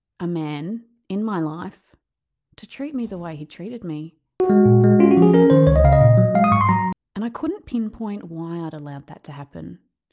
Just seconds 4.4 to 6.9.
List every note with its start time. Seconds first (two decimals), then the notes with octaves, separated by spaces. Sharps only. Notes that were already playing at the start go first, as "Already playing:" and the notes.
Already playing: F#4
4.50 G#3
4.65 A#2
4.84 G#3
4.99 C#4 F4
5.11 F#4
5.17 F3
5.22 G#4
5.34 C#4 A#4
5.50 D#3 C5
5.67 C#2 C#5
5.76 D#5
5.84 C#3 F5
5.93 D#5
6.01 A#2
6.17 F#3
6.35 G#3 F5
6.44 D#6
6.51 G#2 C#6
6.61 C6
6.69 F#3 A#5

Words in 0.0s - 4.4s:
a man in my life to treat me the way he treated me.